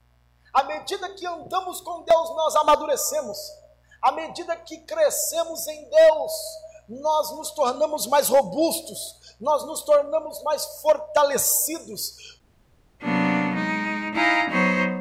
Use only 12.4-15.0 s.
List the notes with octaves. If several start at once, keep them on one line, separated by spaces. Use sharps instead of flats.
C3 F#3 A#3 B3 D4
G#3 D#4
D#4 E4 D#5 F5 G#5 A#5
F#3 B3 D#4 C5 C#5